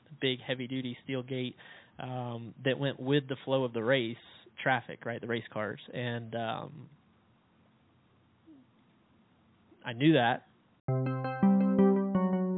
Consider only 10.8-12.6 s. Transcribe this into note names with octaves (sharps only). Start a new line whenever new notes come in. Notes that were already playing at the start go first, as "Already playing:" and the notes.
C3
C4
C4
G3
C4
G3
G3
F#3
F#3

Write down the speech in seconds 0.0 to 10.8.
big heavy duty steel gate um, that went with the flow of the race traffic, right, the race cars, and um, I knew that.